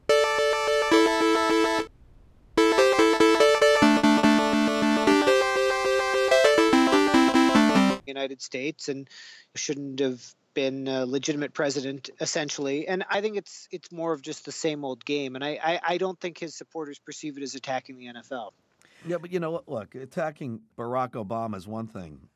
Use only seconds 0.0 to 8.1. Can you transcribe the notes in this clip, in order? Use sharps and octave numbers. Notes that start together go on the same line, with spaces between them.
A4 D5
E4 A4
E4 A4
G4 C5
E4 A4
E4 A4
A4 D5
A4 D5
A3 D4
A3 D4
A3 D4
D4 G4
G4 C5
C5 E5
A4 D5
E4 A4
C4 E4
D4 G4
C4 E4
C4 E4
A3 D4
G3 C4